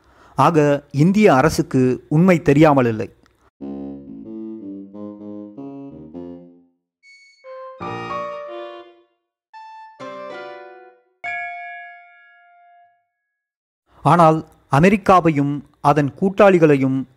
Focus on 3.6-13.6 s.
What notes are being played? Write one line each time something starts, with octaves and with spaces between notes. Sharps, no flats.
C#2
A1
A2
G2
G#2
G#2
C#3
D#2
F2
C#7
C5
A#1 A#2 A#4 D6 D#6
D5 C#6
F4 B4
A5
G3 C4 C5 D5
F4 F#4 B4
F5 G#6 C#7 D7